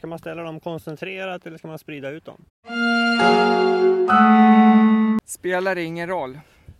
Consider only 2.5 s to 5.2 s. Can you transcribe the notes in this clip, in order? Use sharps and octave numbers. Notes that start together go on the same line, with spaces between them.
A#3 F5 F6
F#3 F#4 G#4
G#3 A3 F#5 D#6 E6 F#6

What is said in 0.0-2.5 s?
Ska man ställa dem koncentrerat eller ska man sprida ut dem?